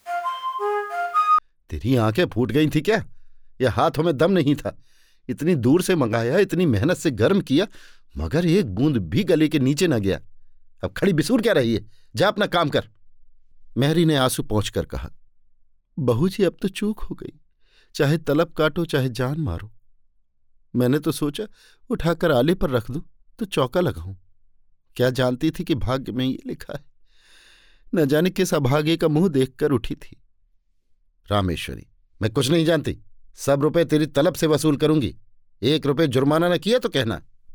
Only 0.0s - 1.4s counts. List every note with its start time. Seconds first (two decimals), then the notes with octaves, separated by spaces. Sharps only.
0.07 F5
0.24 C6
0.59 G#4
0.91 F5
1.14 D#6